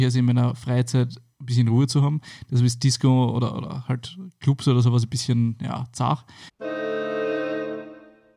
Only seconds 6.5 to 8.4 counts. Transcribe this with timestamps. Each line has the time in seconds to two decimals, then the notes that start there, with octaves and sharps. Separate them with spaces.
6.62 A2 D3 A3 D#4 C5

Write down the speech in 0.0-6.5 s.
ich es in meiner Freizeit ein bisschen Ruhe zu haben. Das ist Disco oder, oder halt Clubs oder sowas ein bisschen ja, zart.